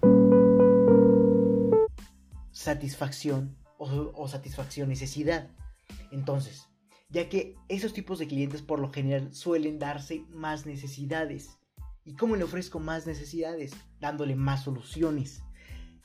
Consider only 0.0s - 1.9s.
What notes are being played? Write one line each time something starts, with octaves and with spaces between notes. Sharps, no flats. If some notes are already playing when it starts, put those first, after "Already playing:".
A#2 G3 A#3 C#4 B4
B4
B4
A#2 G3 A#3 C#4 A#4
A4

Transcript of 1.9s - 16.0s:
satisfacción o, satisfacción necesidad. Entonces, ya que esos tipos de clientes por lo general suelen darse más necesidades. ¿Y cómo le ofrezco más necesidades? Dándole más soluciones.